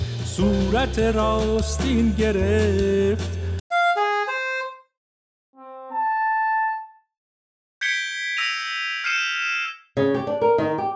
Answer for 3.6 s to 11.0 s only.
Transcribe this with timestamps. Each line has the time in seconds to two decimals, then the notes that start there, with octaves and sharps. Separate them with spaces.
3.71 F5
3.96 G#4
4.28 C5
5.56 C4
5.92 A5
7.81 G6 G#6 B6 C#7 D7 G7
8.37 E6 A#6 D#7 F7
9.04 F6 G6 C7 C#7 D#7 E7
9.97 C#3
10.14 G4
10.27 D4
10.41 A#4
10.58 D#3
10.78 G4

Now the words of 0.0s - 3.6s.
صورت راستین گرفت